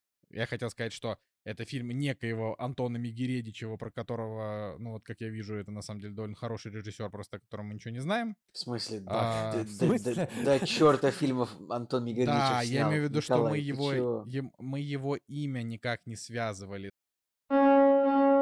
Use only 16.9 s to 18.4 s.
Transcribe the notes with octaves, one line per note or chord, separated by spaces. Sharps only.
C#4
C#4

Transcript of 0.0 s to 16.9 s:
Я хотел сказать, что это фильм некоего Антона Мигередичева, про которого, ну вот как я вижу, это на самом деле довольно хороший режиссер, просто о котором мы ничего не знаем. В смысле? Да, а, да, в смысле? да, да, да черта фильмов Антон Мигередичев Да, снял. я имею в виду, Николай, что мы его, е, мы его имя никак не связывали